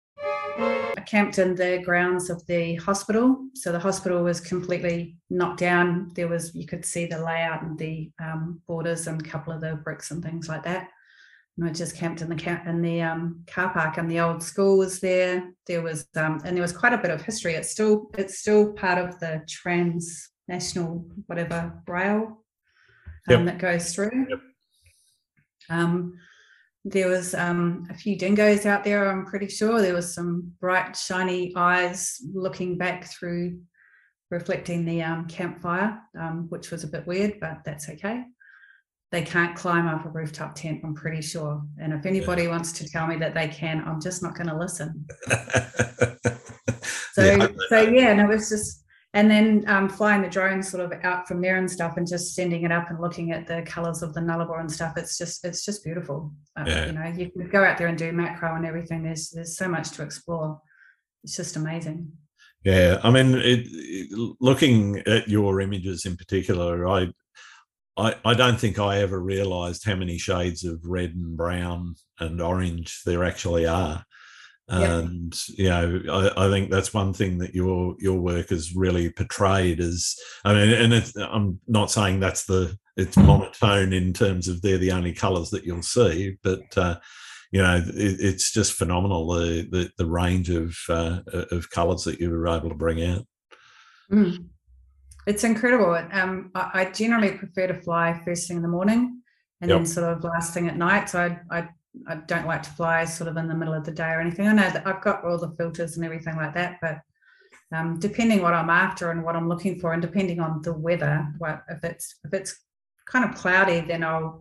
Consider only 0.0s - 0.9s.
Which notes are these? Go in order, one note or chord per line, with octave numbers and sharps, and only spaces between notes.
G#4 D5
A#3 A4 C5 C#5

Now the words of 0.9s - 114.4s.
I camped in the grounds of the hospital. So the hospital was completely knocked down. There was you could see the layout and the um, borders and a couple of the bricks and things like that. And I just camped in the camp in the um, car park, and the old school was there. There was um, and there was quite a bit of history. It's still it's still part of the transnational whatever rail um, yep. that goes through. Yep. Um, there was um, a few dingoes out there i'm pretty sure there was some bright shiny eyes looking back through reflecting the um, campfire um, which was a bit weird but that's okay they can't climb up a rooftop tent i'm pretty sure and if anybody yeah. wants to tell me that they can i'm just not going to listen so yeah. so yeah and it was just and then um, flying the drone sort of out from there and stuff and just sending it up and looking at the colors of the nullarbor and stuff it's just it's just beautiful uh, yeah. you know you can go out there and do macro and everything there's there's so much to explore it's just amazing yeah i mean it, it, looking at your images in particular i I, I don't think I ever realized how many shades of red and brown and orange there actually are. And you know I, I, think that's one thing that your your work has really portrayed as i mean and i'm not saying that's the it's monotone in terms of they're the only colors that you'll see but uh, you know it, it's just phenomenal the the, the range of uh, of colors that you were able to bring out. Mm. It's incredible um, I, I, generally prefer to fly first thing in the morning and yep. then sort of last thing at night so i i I don't like to fly sort of in the middle of the day or anything. I know that I've got all the filters and everything like that, but um, depending what I'm after and what I'm looking for, and depending on the weather, what if it's if it's kind of cloudy, then I'll